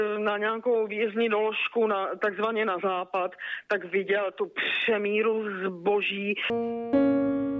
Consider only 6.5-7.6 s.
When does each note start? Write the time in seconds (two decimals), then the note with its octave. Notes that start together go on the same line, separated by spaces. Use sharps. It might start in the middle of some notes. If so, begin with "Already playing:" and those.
Already playing: A#3
6.93 C#4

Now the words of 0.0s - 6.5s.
na nějakou výjezdní doložku na, takzvaně na západ, tak viděl tu přemíru zboží.